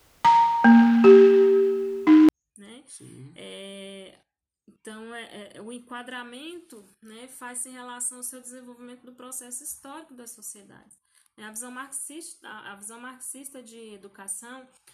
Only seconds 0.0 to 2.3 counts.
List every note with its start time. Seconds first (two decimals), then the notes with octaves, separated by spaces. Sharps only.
0.25 A#5
0.64 A#3
1.04 G4
2.07 D#4